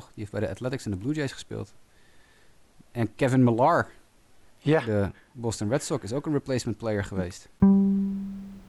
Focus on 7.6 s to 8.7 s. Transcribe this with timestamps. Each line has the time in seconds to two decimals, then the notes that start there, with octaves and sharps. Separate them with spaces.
7.62 G3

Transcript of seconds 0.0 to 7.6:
Die heeft bij de Athletics en de Blue Jays gespeeld. En Kevin Millar, ja. de Boston Red Sox, is ook een replacement player geweest.